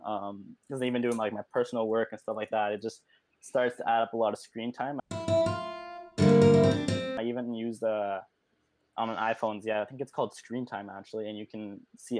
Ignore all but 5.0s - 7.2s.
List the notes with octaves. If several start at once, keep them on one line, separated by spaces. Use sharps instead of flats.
E4
E4
F4
D2 D3 G3 A#3 E4
E4
A#4
E4
C4
D4
C4